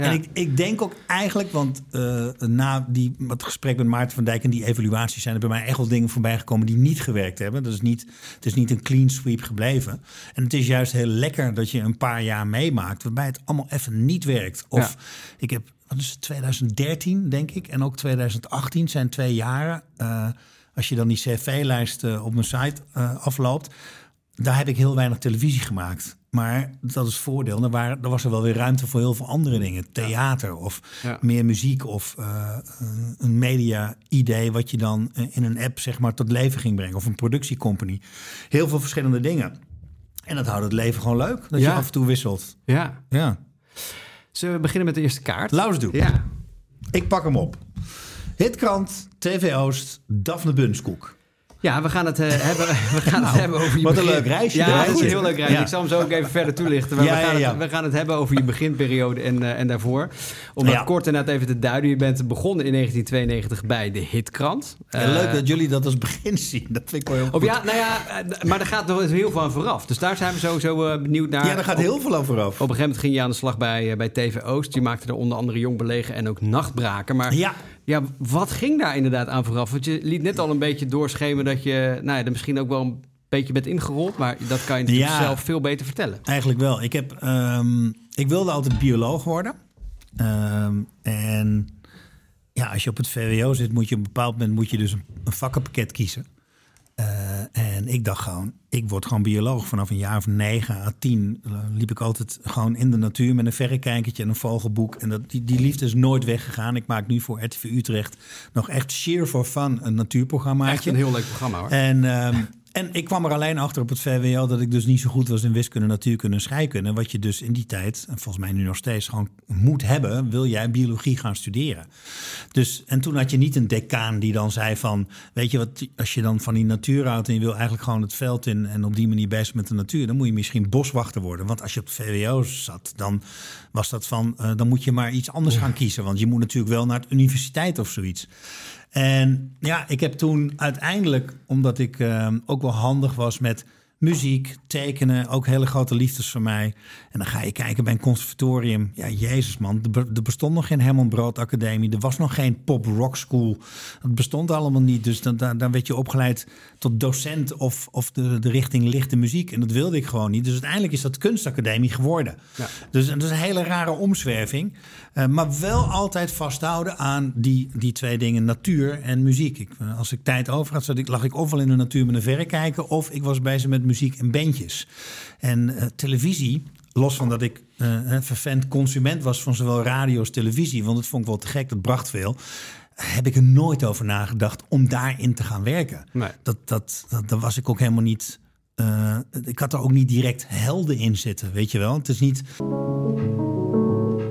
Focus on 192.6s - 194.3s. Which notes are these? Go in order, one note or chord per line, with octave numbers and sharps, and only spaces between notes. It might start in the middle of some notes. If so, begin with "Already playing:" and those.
Already playing: C#3 G#3 C#4 E4
C#4
C#3
A3
A2
D#4
F#3
A3
A2
A4